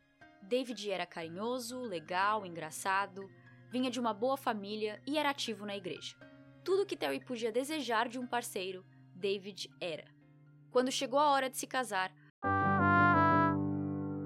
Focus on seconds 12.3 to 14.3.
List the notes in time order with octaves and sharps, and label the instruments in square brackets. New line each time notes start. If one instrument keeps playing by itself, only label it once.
[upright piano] G2 [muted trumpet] G4
[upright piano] D3 G3
[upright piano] G2 [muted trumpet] F4
[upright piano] D3 G3
[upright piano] G2 [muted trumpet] E4
[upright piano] D3 G3